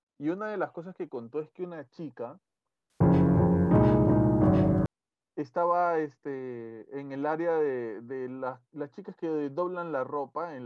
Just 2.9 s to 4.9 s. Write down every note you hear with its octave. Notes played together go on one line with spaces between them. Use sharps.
F#1 F2 C#3
F#1 F2 C#3
C2 A#2 G#3 D#4
C2 A#2 G#3 D#4
G#1 F#2 C#3 F#3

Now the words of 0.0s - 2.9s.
y una de las cosas que contó es que una chica